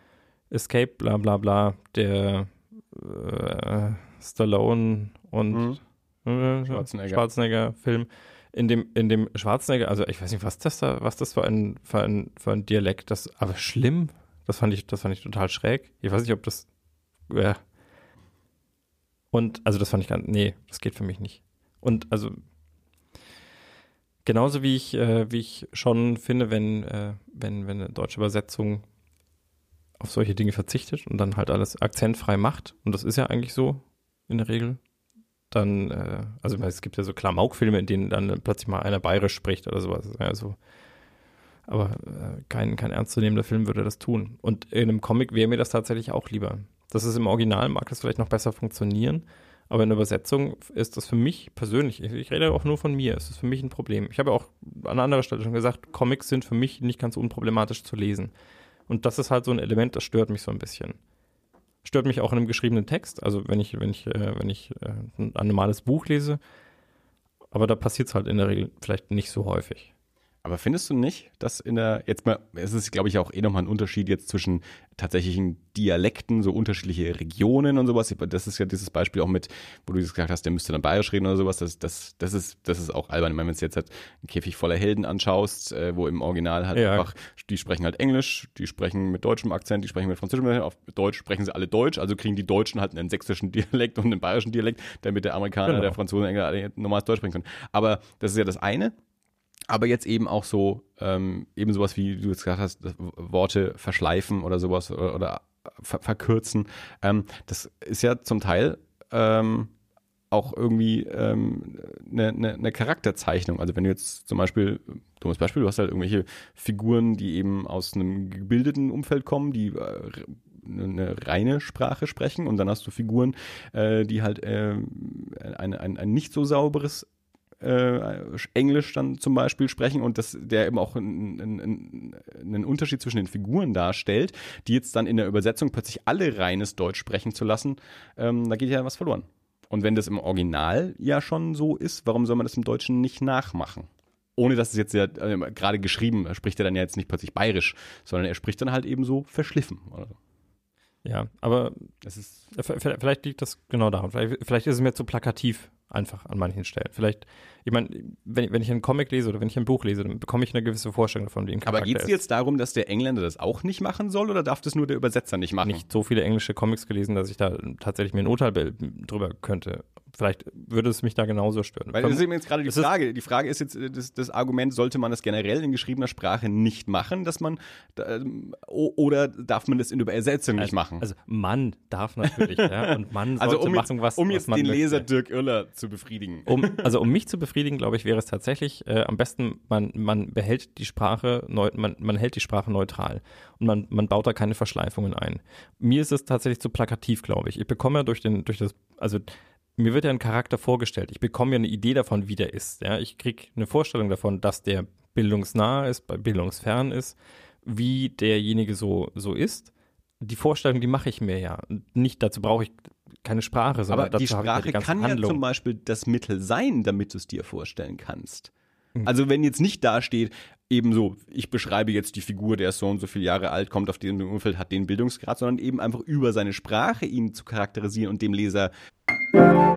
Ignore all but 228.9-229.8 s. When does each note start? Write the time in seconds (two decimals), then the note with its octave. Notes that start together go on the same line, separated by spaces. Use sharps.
229.09 C7
229.34 D2 F3 G3 F4
229.56 A5